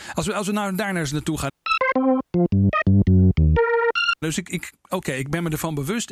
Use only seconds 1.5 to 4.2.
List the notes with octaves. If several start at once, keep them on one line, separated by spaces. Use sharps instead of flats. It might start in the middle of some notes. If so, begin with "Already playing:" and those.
E6
C5
C4
F3
G2
D#5
G2
F#2
D#2
A#4
F6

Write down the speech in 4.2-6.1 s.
Dus ik, ik, oké, ik ben me ervan bewust.